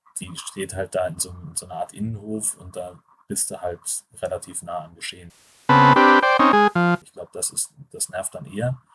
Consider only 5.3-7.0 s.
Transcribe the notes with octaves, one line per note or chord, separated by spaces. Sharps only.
C#3 B3 C4 B4 A5
C4 D4 G4 B4
C5 D5 G5
C4 C#4 D#4
G#3 G#4
F3